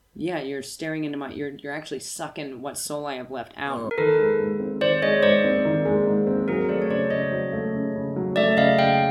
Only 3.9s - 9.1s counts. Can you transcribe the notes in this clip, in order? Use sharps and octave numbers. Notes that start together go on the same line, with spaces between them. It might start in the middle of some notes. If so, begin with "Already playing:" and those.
A#4
D#3 A4 B4
G#3
G#2
C4
D#3 C5 D5
G#3 C#5 D#5
G#2 C5 D5
C4
D#3
G#3
G#2
C4
F#3 G#4 A#4
A3 C5 D5
C#5
C#3 C5 D5
C#3 C#5 D#5
F#3
A3
C#3
C#3
F#3
A3 D5 E5
C#3 D#5 F5
C#3 F5 G5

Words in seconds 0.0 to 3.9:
Yeah, you're staring into my. You're you're actually sucking what soul I have left out Oh.